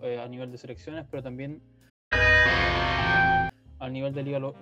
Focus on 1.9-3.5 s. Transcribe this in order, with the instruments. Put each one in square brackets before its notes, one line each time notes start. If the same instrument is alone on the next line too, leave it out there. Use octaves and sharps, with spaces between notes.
[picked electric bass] A#1 F#2 C4 [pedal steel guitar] G#4 D#5 G6 [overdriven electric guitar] B4
[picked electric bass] A#1 E2 [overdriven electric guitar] C3 F3 [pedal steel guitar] F#4 C5 F5
[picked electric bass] D#1 A2 E3 [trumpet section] G5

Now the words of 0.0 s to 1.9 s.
Eh, a nivel de selecciones, pero también